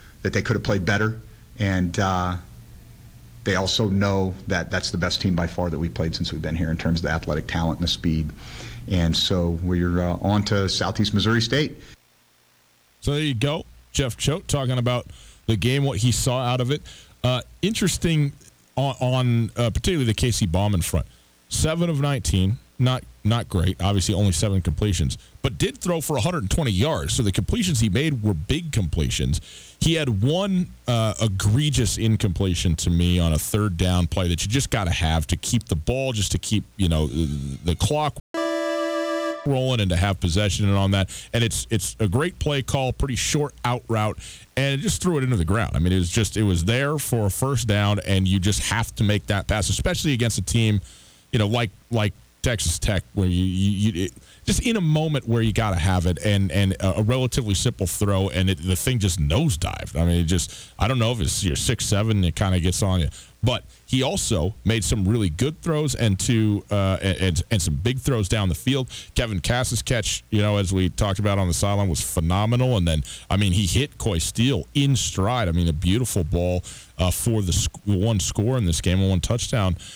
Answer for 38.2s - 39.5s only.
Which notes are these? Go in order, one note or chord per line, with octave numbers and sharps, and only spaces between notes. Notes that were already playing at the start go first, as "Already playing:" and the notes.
E4 D5